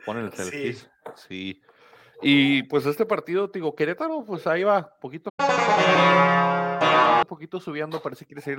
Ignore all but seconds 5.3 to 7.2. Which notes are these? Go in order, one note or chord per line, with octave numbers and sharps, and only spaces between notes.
C#4
B3
A#3
G#3
D#3 F#3
F#3
C#3 F3
B2 D#3
B2
A#2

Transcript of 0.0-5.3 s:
ponen el Sí. sí. sí. Y pues este partido, digo, Querétaro, pues ahí va, poquito